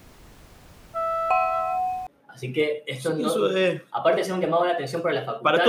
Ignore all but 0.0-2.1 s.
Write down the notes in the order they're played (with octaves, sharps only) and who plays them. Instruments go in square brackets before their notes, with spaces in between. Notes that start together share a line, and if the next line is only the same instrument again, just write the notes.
[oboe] E5
[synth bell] F#5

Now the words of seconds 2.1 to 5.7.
Así que esto no. Eso es Aparte de ser un llamado de atención para la facultad, Para si es